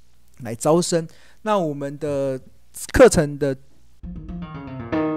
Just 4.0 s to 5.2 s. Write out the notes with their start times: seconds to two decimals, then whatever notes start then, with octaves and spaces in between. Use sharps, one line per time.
4.03 F3
4.16 D#3
4.28 F3
4.42 D#3
4.54 C#3
4.67 C3
4.79 A#2
4.92 D#3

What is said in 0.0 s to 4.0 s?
来招生。那我们的课程的。